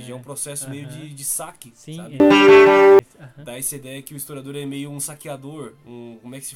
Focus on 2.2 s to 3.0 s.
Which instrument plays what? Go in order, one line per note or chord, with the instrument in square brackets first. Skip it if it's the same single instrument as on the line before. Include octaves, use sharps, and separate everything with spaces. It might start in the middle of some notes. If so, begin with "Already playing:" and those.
Already playing: [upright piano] D4 G4
[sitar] G3
A3
G3